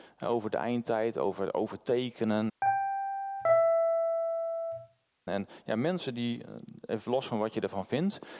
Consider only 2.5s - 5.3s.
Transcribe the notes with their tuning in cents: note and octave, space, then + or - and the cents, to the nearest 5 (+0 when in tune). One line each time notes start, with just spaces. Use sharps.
G5 +5
E5 +10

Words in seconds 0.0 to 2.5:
Over de eindtijd, over, over tekenen.